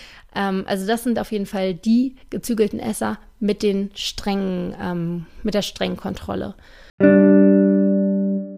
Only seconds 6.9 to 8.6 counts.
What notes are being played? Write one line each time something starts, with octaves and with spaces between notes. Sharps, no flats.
G3 D4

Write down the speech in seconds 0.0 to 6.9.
Ähm, also das sind auf jeden Fall die gezügelten Esser mit den strengen, ähm, mit der strengen Kontrolle.